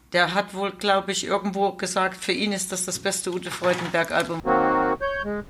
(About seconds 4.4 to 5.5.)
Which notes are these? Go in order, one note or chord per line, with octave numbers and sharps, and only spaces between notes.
D#3 F#3 A#3 C4 F#4
C#5 G6
G#3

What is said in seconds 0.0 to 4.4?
der hat wohl, glaube ich, irgendwo gesagt, für ihn ist das das beste Ute Freudenberg-Album,